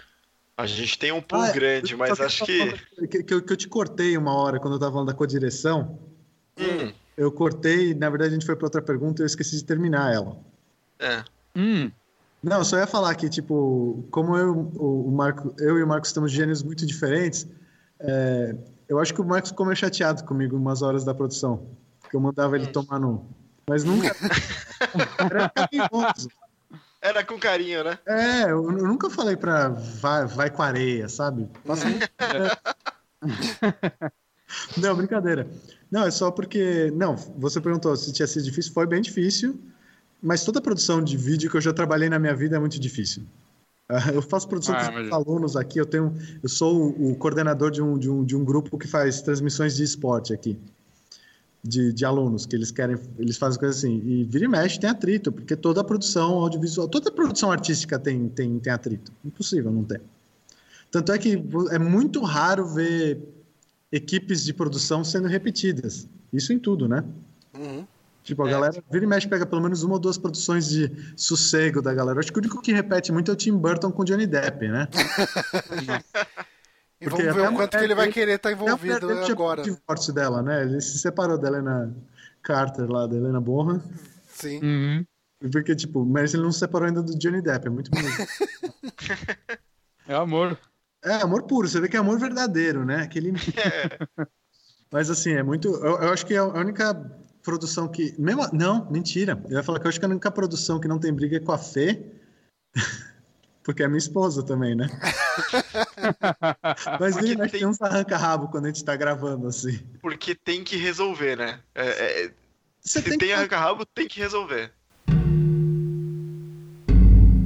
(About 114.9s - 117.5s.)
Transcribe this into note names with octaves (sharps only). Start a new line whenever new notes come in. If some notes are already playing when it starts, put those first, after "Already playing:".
D#3 F4
G#1 F#2